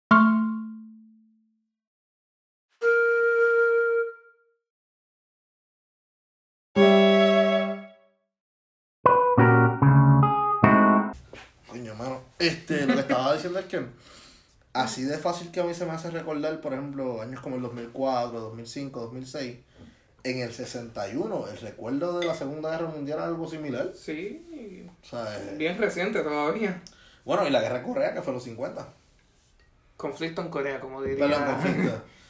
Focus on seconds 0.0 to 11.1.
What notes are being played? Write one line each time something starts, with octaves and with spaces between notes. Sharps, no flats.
A3 C6 C#6 F6
A#4
G3 C#5 E5
B4
A#2 C#4 F#4 G4 A#4
D2 C#3
G#4
G#3 A3 C4 D#4 E4 F#4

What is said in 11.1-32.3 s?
coño, mano, este, lo que estaba diciendo es que así de fácil que a mí se me hace recordar, por ejemplo, años como el 2004, 2005, 2006, en el 61, el recuerdo de la Segunda Guerra Mundial era algo similar. Sí, O sea, eh, bien reciente todavía. bueno, y la Guerra Corea, que fue en los 50. Conflicto en Corea, como diría, Perdón,